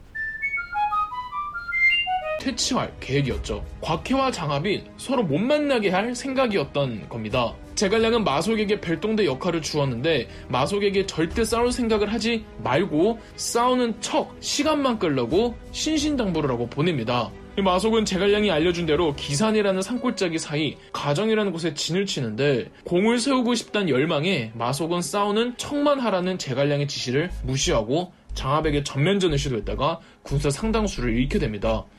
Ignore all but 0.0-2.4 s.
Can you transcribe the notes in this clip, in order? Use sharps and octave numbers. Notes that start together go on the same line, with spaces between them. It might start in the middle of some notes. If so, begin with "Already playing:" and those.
A6
C#7
F6
G#5
D#6
B5
D6
F6
C7
F7
F#5
D#5